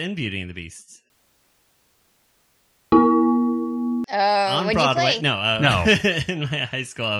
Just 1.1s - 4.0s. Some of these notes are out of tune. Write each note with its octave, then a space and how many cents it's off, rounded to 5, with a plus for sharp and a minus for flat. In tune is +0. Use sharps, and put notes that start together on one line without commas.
B3 -25 E4 +0